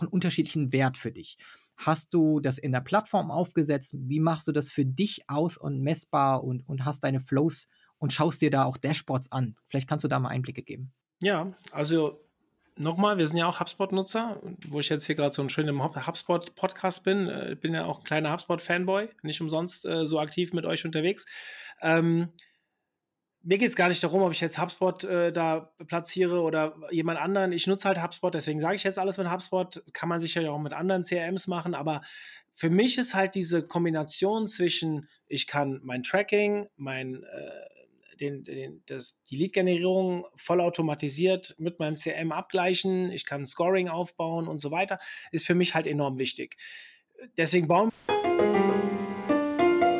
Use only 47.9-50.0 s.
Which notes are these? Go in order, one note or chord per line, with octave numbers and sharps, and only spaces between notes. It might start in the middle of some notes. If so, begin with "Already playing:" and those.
G#4 G#5
F4 F5
G#3 G#4
G3 G4
G#3 G#4
D4 D5
F4 F5
F5